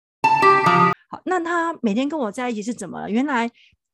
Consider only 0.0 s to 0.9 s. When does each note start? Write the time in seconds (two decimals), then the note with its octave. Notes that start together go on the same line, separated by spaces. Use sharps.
0.24 A5
0.42 G4
0.66 F3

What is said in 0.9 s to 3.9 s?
好，那他每天跟我在一起是怎么了？原来